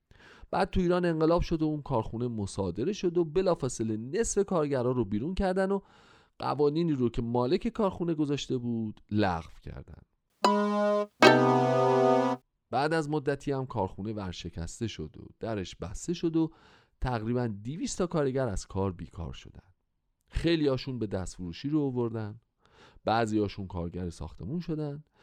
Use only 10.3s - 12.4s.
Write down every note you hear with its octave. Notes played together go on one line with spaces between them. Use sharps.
G#3 B5
C3 B3 D#4 G4 A4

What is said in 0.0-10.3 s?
بعد تو ایران انقلاب شد و اون کارخونه مصادره شد و بلافاصله نصف کارگرا رو بیرون کردن و قوانینی رو که مالک کارخونه گذاشته بود لغو کردن.